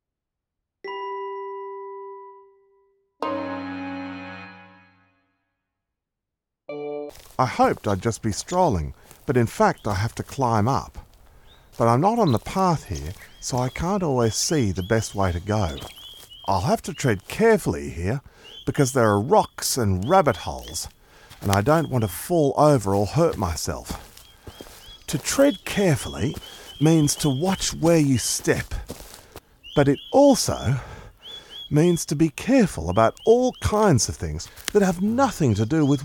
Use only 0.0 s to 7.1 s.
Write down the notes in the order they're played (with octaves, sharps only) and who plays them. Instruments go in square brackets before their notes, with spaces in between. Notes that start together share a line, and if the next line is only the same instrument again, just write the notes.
[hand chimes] G4 [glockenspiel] B5 B6
[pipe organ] G2 F#3 G#5 [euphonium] C#4 [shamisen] D#4 [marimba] C#5 C6
[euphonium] D3 [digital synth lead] D5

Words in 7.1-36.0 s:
I hoped I'd just be strolling, but in fact I have to climb up. But I'm not on the path here, so I can't always see the best way to go. I'll have to tread carefully here because there are rocks and rabbit holes, and I don't want to fall over or hurt myself. To tread carefully means to watch where you step, but it also means to be careful about all kinds of things that have nothing to do with